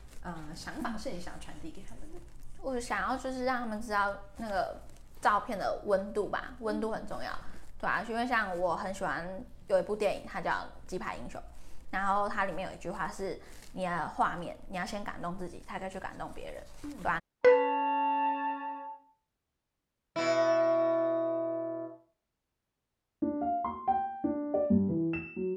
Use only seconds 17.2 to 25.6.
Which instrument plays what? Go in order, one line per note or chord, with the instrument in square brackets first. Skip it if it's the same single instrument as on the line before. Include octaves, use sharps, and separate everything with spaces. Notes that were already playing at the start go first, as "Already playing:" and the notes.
[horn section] C#4 A5 [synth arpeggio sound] B4
[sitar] B2 E4
[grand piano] D4
F5
C6
G5
D4
D5
G2
E3
E7
F#3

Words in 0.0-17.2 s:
嗯想法是你想传递给他们的？我想要就是让他们知道那个照片的温度吧，温度很重要。嗯对啊，因为像我很喜欢有一部电影，它叫《鸡排英雄》，然后它里面有一句话是：你的画面你要先感动自己，才可以去感动别人，嗯、对吧、啊？